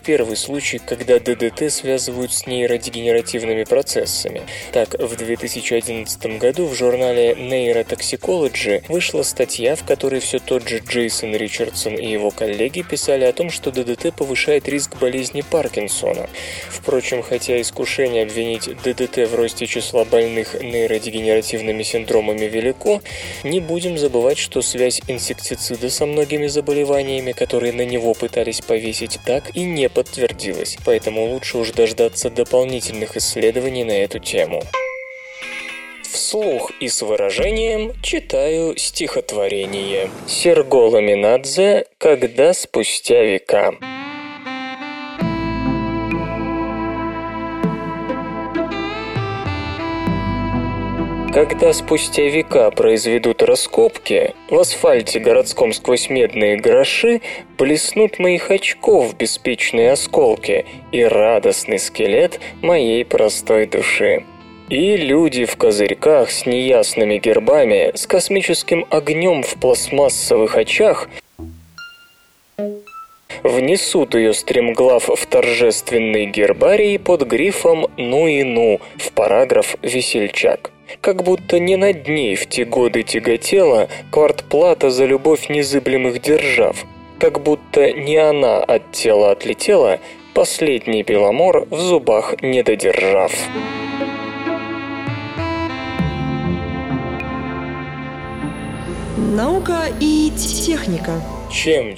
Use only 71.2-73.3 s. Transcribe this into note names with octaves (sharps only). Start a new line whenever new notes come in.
E2
F6
G#3
E6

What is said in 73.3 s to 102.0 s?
внесут ее стремглав в торжественный гербарий под грифом «Ну и ну» в параграф «Весельчак». Как будто не над ней в те годы тяготела квартплата за любовь незыблемых держав. Как будто не она от тела отлетела, последний беломор в зубах не додержав. Наука и техника. Чем